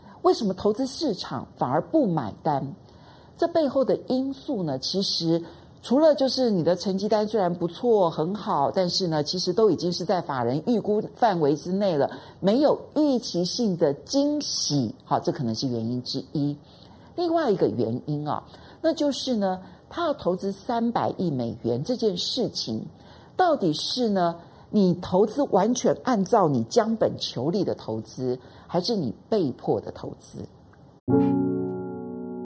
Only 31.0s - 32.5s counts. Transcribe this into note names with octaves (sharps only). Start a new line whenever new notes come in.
B2 F#3 C#4 F#4 A4